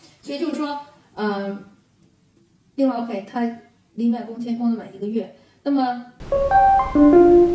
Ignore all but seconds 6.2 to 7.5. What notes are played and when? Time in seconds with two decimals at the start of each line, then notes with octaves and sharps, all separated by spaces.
6.32 C#5
6.51 G5
6.79 C6
6.95 D4
7.13 F4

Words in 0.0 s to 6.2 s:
所以就是说，嗯，另外 OK，他 离满工签工作满一个月，那么